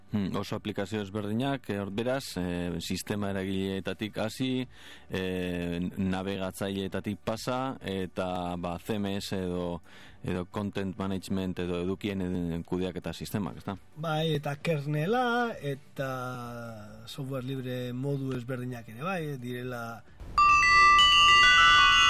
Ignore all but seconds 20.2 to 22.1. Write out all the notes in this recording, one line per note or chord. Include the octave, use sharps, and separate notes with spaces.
D6
E7
B6
F#7
F7
B6
F#6
E6
C#6
F7